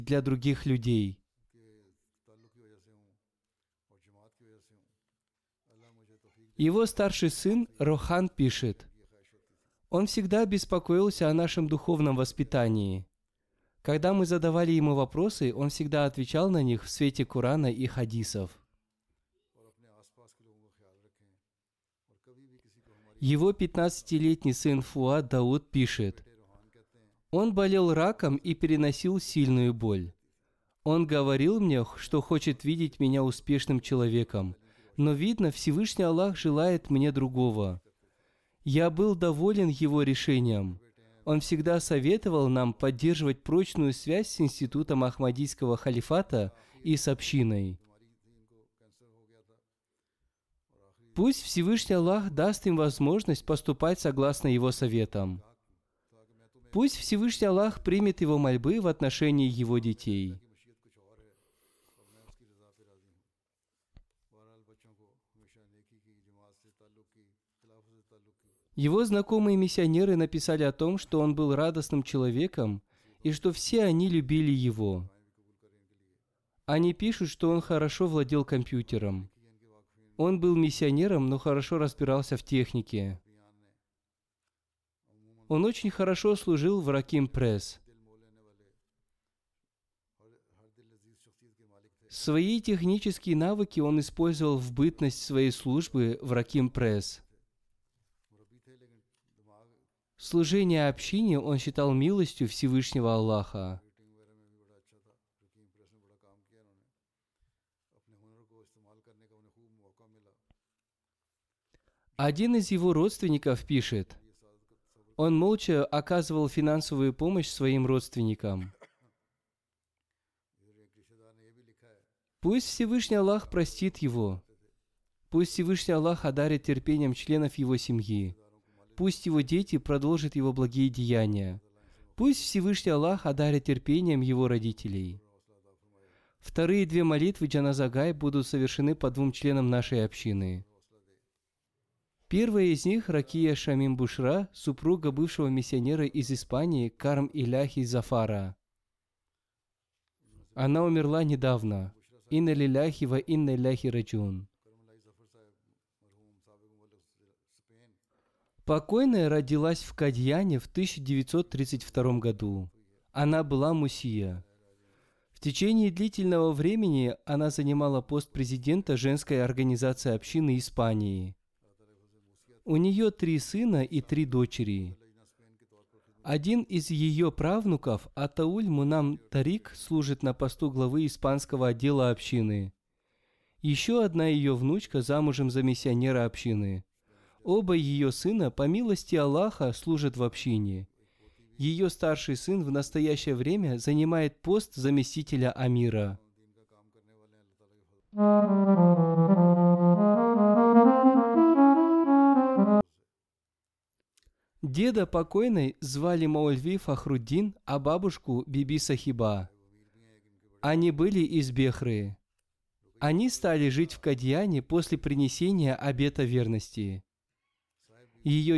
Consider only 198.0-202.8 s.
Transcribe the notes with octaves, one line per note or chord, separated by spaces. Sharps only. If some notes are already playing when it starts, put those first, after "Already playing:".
G#3
G#3
G3
G3
F3
E3
E3
G3
F3
F3
F3
G#3
A#3
G#3
A#3
A#3
C4
C4
A#3
E4
C#4
E4
C#4
C4
G3
G#3